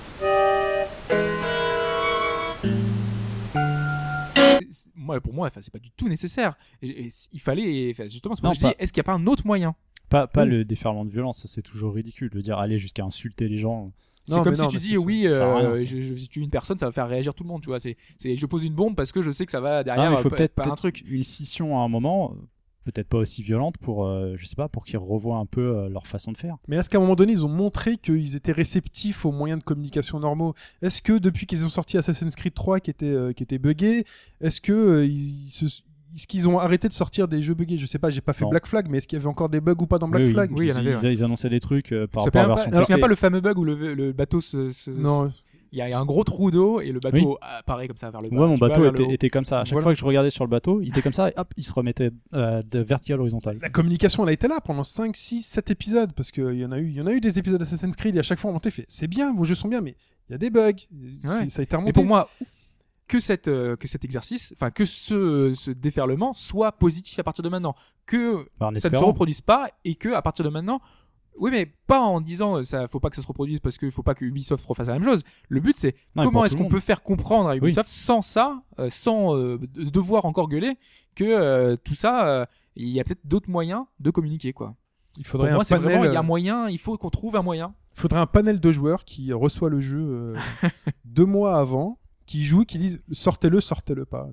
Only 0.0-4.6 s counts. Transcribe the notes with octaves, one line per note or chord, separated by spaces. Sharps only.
G4 D5 D#5
E3 G#3
E4 A#4 F#6
C#6
A2 G3
D3 F#5 F6
B3 C#4 C6 D6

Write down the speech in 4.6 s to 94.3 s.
moi pour moi enfin c'est pas du tout nécessaire Et- et il fallait justement c'est pour Non, ça que je dis pas- est-ce qu'il y a pas un autre moyen? Pas, pas Oui. le déferlement de violence, ça c'est toujours ridicule de dire aller jusqu'à insulter les gens. C'est Non, comme si non, tu dis oui, euh, rien, je, je tue une personne, ça va faire réagir tout le monde, tu vois. C'est, c'est, je pose une bombe parce que je sais que ça va derrière. Ah, il faut euh, peut-être par un peut-être truc. une scission à un moment, peut-être pas aussi violente pour, euh, je sais pas, pour qu'ils revoient un peu euh, leur façon de faire. Mais est-ce qu'à un moment donné, ils ont montré qu'ils étaient réceptifs aux moyens de communication normaux? Est-ce que depuis qu'ils ont sorti Assassin's Creed 3 qui était euh, qui était buggé, est-ce que euh, ils se est-ce qu'ils ont arrêté de sortir des jeux buggés? Je sais pas, j'ai pas fait Non. Black Flag, mais est-ce qu'il y avait encore des bugs ou pas dans Black Oui. Flag? Oui, il y en ils, avait, ils- ils annonçaient des trucs euh, par Ça rapport à la pas, version alors, il y a pas le fameux bug où le, le bateau se, se- Non, il y a un gros trou d'eau et le bateau apparaît comme ça vers le bas. Ouais, mon vois, bateau était, comme ça. À chaque Voilà. fois que je regardais sur le bateau, il était comme ça et hop, il se remettait euh, de vertical horizontal. la communication elle a été là pendant 5 6 7 épisodes parce qu'il y en a eu il y en a eu des épisodes Assassin's Creed et à chaque fois on montait fait c'est bien, vos jeux sont bien mais il y a des bugs. Ça a été remonté. Et pour moi, que cette euh, que cet exercice, enfin que ce, ce déferlement soit positif à partir de maintenant, que en ça ne se reproduise pas et que à partir de maintenant oui mais pas en disant euh, ça faut pas que ça se reproduise parce qu'il faut pas que Ubisoft refasse la même chose. Le but c'est comment pour est-ce qu'on peut faire comprendre à Ubisoft sans ça euh, sans euh, de- devoir encore gueuler que euh, tout ça euh, il y a peut-être d'autres moyens de communiquer quoi. Il pour faudrait moi un c'est panel vraiment il y a moyen il faut qu'on trouve un moyen. faudrait un panel de joueurs qui reçoit le jeu euh, deux mois avant, qui jouent, qui disent sortez-le, sortez-le pas.